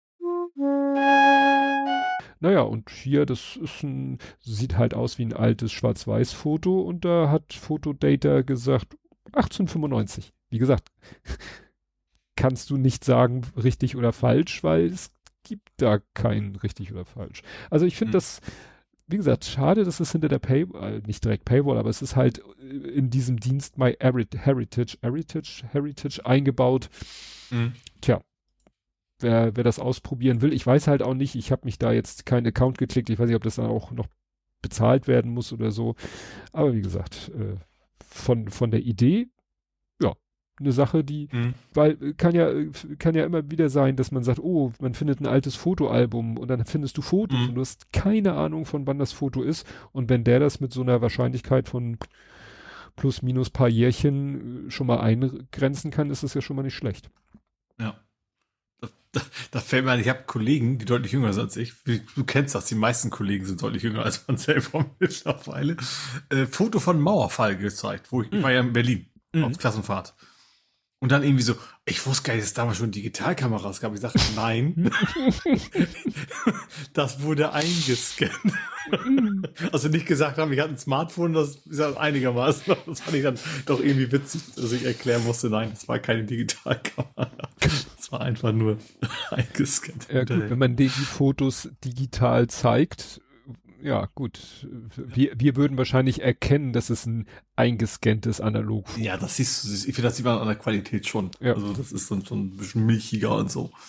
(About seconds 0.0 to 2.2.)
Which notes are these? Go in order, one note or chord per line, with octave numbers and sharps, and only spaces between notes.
F4
C#4
G#5
F#5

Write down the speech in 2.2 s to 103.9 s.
Naja, und hier, das ist ein, sieht halt aus wie ein altes Schwarz-Weiß-Foto und da hat Photodata gesagt, 1895. Wie gesagt, kannst du nicht sagen richtig oder falsch, weil es gibt da kein richtig oder falsch. Also ich finde mhm. das, wie gesagt, schade, dass es hinter der Paywall, äh, nicht direkt Paywall, aber es ist halt äh, in diesem Dienst My Heritage, Heritage, Heritage eingebaut. Mhm. Tja, wer, wer das ausprobieren will, ich weiß halt auch nicht, ich habe mich da jetzt keinen Account geklickt, ich weiß nicht, ob das dann auch noch bezahlt werden muss oder so. Aber wie gesagt, äh, von, von der Idee, ja, eine Sache, die, mhm. weil kann ja, kann ja immer wieder sein, dass man sagt, oh, man findet ein altes Fotoalbum und dann findest du Fotos mhm. und du hast keine Ahnung von wann das Foto ist und wenn der das mit so einer Wahrscheinlichkeit von plus minus paar Jährchen äh, schon mal eingrenzen kann, ist das ja schon mal nicht schlecht. Ja. Da, da fällt mir ein, ich habe Kollegen, die deutlich jünger sind als ich. Du kennst das, die meisten Kollegen sind deutlich jünger als man selber mittlerweile. Äh, Foto von Mauerfall gezeigt, wo ich, mhm. ich war ja in Berlin mhm. auf Klassenfahrt. Und dann irgendwie so, ich wusste gar nicht, dass es damals schon Digitalkameras gab. Ich dachte, nein. das wurde eingescannt. also nicht gesagt haben, ich hatte ein Smartphone, das ist einigermaßen. Das fand ich dann doch irgendwie witzig, dass ich erklären musste, nein, das war keine Digitalkamera. War einfach nur eingescannt. Ja, gut, wenn man die Fotos digital zeigt, ja, gut. Wir, wir würden wahrscheinlich erkennen, dass es ein eingescanntes Analog ist. Ja, das siehst du, ich finde, das sieht man an der Qualität schon. Ja. Also das ist dann schon ein bisschen milchiger und so.